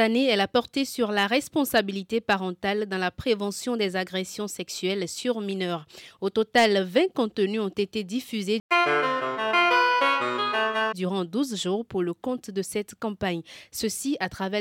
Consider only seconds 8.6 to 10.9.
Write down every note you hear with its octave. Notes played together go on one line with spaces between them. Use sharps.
F4
D3
C4
C3
A3
F4
B4
C#4
B2
G#4
A3
A3